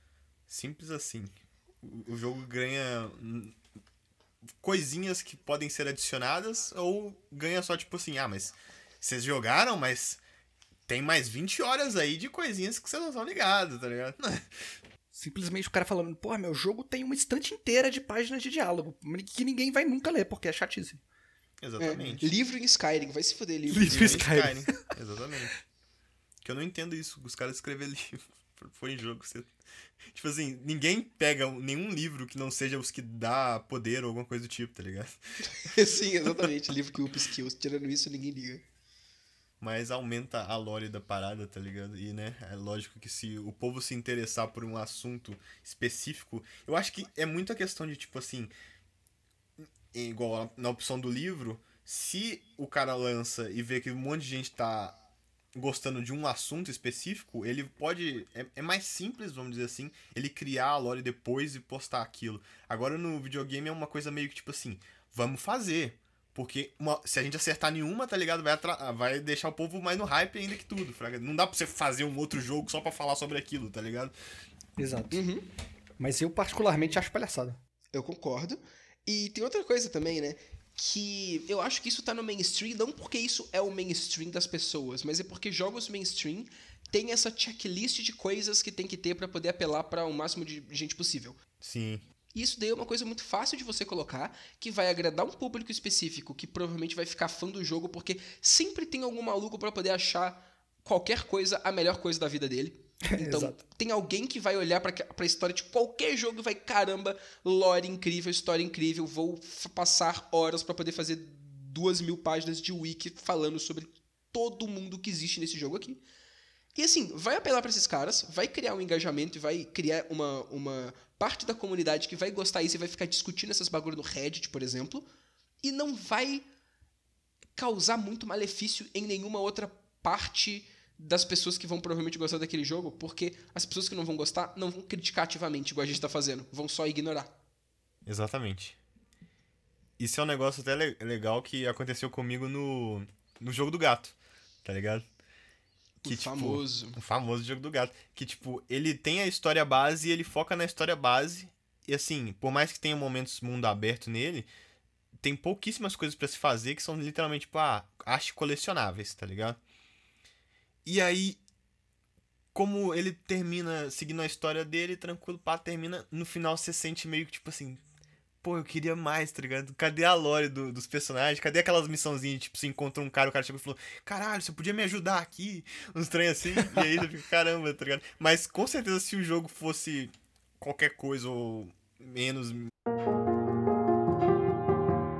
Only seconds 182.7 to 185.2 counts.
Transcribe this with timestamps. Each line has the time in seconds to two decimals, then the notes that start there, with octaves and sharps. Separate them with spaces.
182.86 A#2 A#3 A#4
183.06 A#2 G#3 G#4
183.27 A#2 F4
183.47 A#2 G4
183.67 A#2 G#3 G#4
183.88 A#2 F4
184.08 D#2 F4
184.21 F4
184.28 D#2 G4
184.48 D#2 G4
184.68 D#2 G4
184.89 D#2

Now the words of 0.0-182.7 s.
Simples assim. O, jogo ganha coisinhas que podem ser adicionadas ou ganha só tipo assim, ah, mas vocês jogaram, mas tem mais 20 horas aí de coisinhas que vocês não estão ligados, tá ligado? Simplesmente o cara falando, porra, meu jogo tem uma estante inteira de páginas de diálogo que ninguém vai nunca ler, porque é chatice. É, Exatamente. livro em Skyrim, vai se foder livro. Livro em Skyrim. Exatamente. Que eu não entendo isso, os caras escrever livro foi em jogo. Você... Tipo assim, ninguém pega nenhum livro que não seja os que dá poder ou alguma coisa do tipo, tá ligado? Sim, exatamente. livro que upa skills. Tirando isso, ninguém liga. Mas aumenta a lore da parada, tá ligado? E, né, é lógico que se o povo se interessar por um assunto específico, eu acho que é muito a questão de, tipo assim, igual na opção do livro, se o cara lança e vê que um monte de gente tá gostando de um assunto específico, ele pode. É, é mais simples, vamos dizer assim, ele criar a lore depois e postar aquilo. Agora no videogame é uma coisa meio que tipo assim, vamos fazer. Porque uma- se a gente acertar nenhuma, tá ligado? Vai, atra- vai deixar o povo mais no hype ainda que tudo, fraga. Não dá pra você fazer um outro jogo só pra falar sobre aquilo, tá ligado? Exato. Uhum. Mas eu particularmente acho palhaçada. Eu concordo. E tem outra coisa também, né? Que eu acho que isso tá no mainstream, não porque isso é o mainstream das pessoas, mas é porque jogos mainstream têm essa checklist de coisas que tem que ter pra poder apelar pra o máximo de gente possível. Sim. E isso daí é uma coisa muito fácil de você colocar, que vai agradar um público específico, que provavelmente vai ficar fã do jogo, porque sempre tem algum maluco pra poder achar qualquer coisa a melhor coisa da vida dele. Então, tem alguém que vai olhar pra, pra história de qualquer jogo e vai, caramba, lore incrível, história incrível, vou passar horas pra poder fazer duas mil páginas de wiki falando sobre todo mundo que existe nesse jogo aqui. E assim, vai apelar pra esses caras, vai criar um engajamento e vai criar uma, uma parte da comunidade que vai gostar disso e vai ficar discutindo essas bagulho no Reddit, por exemplo, e não vai causar muito malefício em nenhuma outra parte das pessoas que vão provavelmente gostar daquele jogo, porque as pessoas que não vão gostar não vão criticar ativamente, igual a gente tá fazendo, vão só ignorar. Exatamente. Isso é um negócio até le- legal que aconteceu comigo no, no jogo do gato, tá ligado? Que, O tipo, famoso. O famoso jogo do gato. Que, tipo, ele tem a história base e ele foca na história base. E assim, por mais que tenha momentos mundo aberto nele, tem pouquíssimas coisas pra se fazer que são literalmente, tipo, ah, acho colecionáveis, tá ligado? E aí, como ele termina seguindo a história dele, tranquilo, pá, termina, no final você sente meio que, tipo assim, pô, eu queria mais, tá ligado? Cadê a lore do- dos personagens? Cadê aquelas missãozinhas, tipo, você encontra um cara, o cara chegou e falou, caralho, você podia me ajudar aqui? Uns trem assim, e aí você fica, caramba, tá ligado? Mas com certeza se o jogo fosse qualquer coisa ou menos